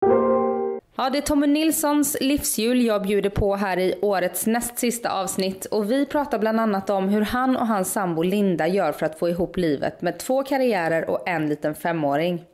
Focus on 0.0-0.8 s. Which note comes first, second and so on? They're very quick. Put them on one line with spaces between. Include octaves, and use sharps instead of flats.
G4 A#3 C5